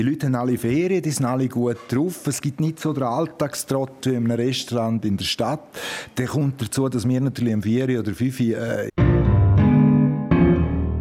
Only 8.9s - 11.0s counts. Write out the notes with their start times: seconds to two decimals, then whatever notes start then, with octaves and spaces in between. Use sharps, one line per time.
8.98 C2 A#2 D3 F3
9.25 D#1 G2
9.58 D3 G#3 B3
10.31 D#1 E2 F3 C#4
10.56 D#1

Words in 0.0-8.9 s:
Leute haben alle Ferien, die sind alle gut drauf. Es gibt nicht so den Alltagstrott wie in einem Restaurant in der Stadt. Der kommt dazu, dass wir natürlich um vier oder fünf äh,